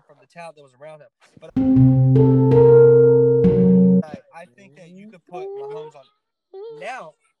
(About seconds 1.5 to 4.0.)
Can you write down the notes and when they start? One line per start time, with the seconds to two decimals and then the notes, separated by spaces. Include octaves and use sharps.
1.57 C4
1.76 C3
2.16 A4
2.51 A#4
3.44 F#3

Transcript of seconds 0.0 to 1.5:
from the talent that was around him. But